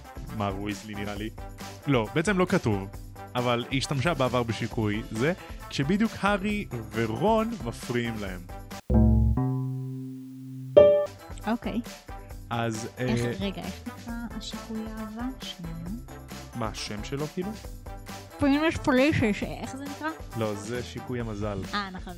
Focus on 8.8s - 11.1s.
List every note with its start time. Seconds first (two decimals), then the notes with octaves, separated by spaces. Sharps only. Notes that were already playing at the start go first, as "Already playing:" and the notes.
8.90 C2 A2
9.37 C3
10.77 G#4 D5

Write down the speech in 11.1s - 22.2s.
אוקיי. אז אה, איך- רגע איך נקרא השיקוי אהבה? מה השם שלו כאילו? פרינש פולישש איך זה נקרא? לא, זה שיקוי המזל. אה נכון.